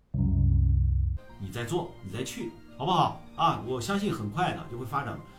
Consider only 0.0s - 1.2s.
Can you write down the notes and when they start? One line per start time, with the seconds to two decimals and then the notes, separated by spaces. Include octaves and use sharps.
0.14 C2 F#2